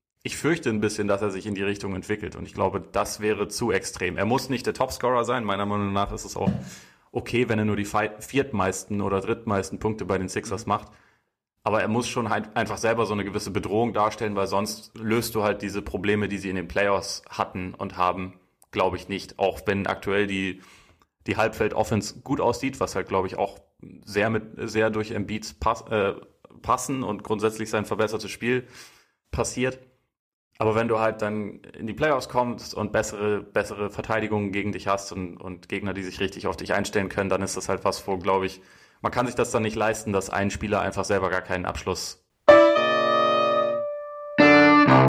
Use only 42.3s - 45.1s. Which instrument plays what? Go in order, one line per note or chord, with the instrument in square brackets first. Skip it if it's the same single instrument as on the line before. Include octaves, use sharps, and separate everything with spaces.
[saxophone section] E4 [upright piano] D5
[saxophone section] A#2 C#3 D#5
[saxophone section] F#2 D3 [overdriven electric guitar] D4
[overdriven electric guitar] C2 [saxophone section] D4